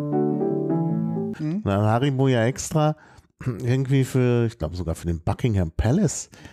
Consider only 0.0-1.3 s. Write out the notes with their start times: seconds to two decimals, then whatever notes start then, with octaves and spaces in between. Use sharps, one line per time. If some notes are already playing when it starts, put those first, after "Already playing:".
Already playing: D3
0.12 A3 D4 F#4
0.31 F#3
0.40 E4 G4
0.50 D3
0.70 E3
0.89 A2
1.08 A2
1.16 G4